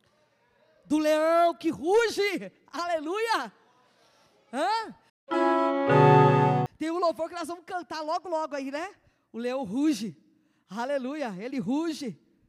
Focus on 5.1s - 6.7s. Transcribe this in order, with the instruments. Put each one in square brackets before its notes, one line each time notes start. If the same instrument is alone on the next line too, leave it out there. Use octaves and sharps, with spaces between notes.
[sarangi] C#4 [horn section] E4 G#5 [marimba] F4
[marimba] B2 D3 [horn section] F#3 B3 F#4 [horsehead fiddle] G#4 A5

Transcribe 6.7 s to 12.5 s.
Tem um louvor que nós vamos cantar logo, logo aí, né? O leão ruge. Aleluia. Ele ruge.